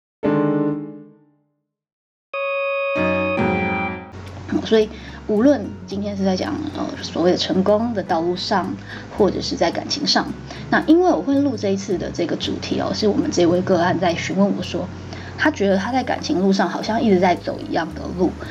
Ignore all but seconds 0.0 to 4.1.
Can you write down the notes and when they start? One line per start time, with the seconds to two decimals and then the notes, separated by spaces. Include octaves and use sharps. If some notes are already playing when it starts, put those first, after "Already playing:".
0.23 D3 D#3 G#3 D4 A4
2.34 C#5 D#6
2.96 F#2 D#4
3.37 F2 G#2 F#3 G5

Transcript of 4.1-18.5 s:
所以无论今天是在讲呃所谓的成功的道路上，或者是在感情上。那因为我会录这一次的这个主题哦，是我们这位个案在询问我说，他觉得他在感情路上好像一直在走一样的路，